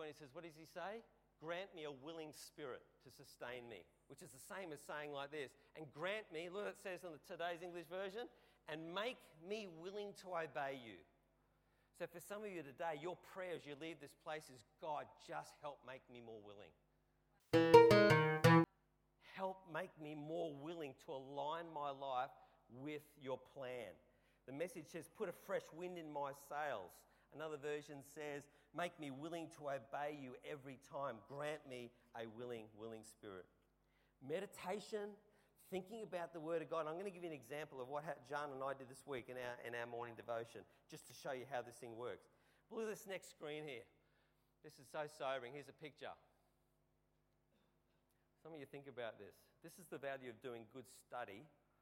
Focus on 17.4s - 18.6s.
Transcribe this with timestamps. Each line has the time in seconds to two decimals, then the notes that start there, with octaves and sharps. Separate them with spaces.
17.53 E3
17.74 A#4
17.91 G#3
18.10 D#3
18.44 E3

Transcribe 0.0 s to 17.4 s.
And he says, What does he say? Grant me a willing spirit to sustain me, which is the same as saying like this. And grant me, look what it says in the, today's English version, and make me willing to obey you. So for some of you today, your prayer as you leave this place is God, just help make me more willing